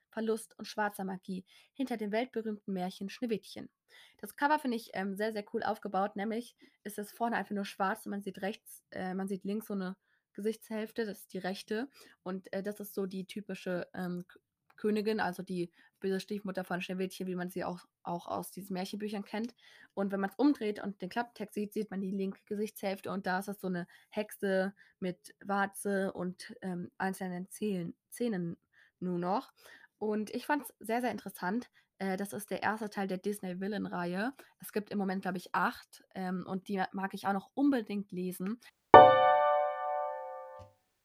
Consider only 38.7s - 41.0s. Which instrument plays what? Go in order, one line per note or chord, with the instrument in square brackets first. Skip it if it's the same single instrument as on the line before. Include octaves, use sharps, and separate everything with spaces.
[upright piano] C5 D5 F#5 A5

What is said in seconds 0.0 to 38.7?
Verlust und schwarzer Magie hinter dem weltberühmten Märchen Schneewittchen. Das Cover finde ich ähm, sehr, sehr cool aufgebaut, nämlich ist es vorne einfach nur schwarz und man sieht rechts, äh, man sieht links so eine Gesichtshälfte, das ist die rechte und äh, das ist so die typische ähm, Königin, also die böse Stiefmutter von Schneewittchen, wie man sie auch, auch aus diesen Märchenbüchern kennt. Und wenn man es umdreht und den Klapptext sieht, sieht man die linke Gesichtshälfte und da ist es so eine Hexe mit Warze und ähm, einzelnen Zählen, Zähnen nur noch. Und ich fand es sehr, sehr interessant. Äh, das ist der erste Teil der Disney Villain-Reihe. Es gibt im Moment, glaube ich, acht. Ähm, und die mag ich auch noch unbedingt lesen.